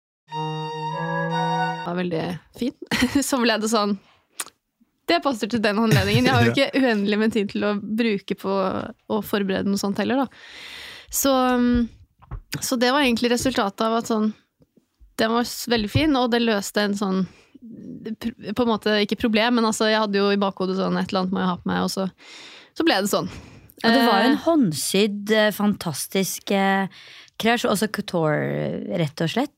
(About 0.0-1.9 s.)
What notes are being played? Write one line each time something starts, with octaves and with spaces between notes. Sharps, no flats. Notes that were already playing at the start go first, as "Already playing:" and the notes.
D#3 A#5
E3 C#5 B5
F#5 A#5 F#6